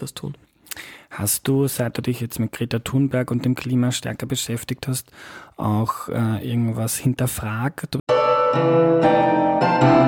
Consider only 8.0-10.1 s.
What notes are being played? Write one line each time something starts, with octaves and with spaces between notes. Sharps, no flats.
A4 B4 C#5 D5
C#3 E3
F2 A3 D#4 D5 G5
F3 C5 F5 A5
C3 B3 C4 D4 E4 F4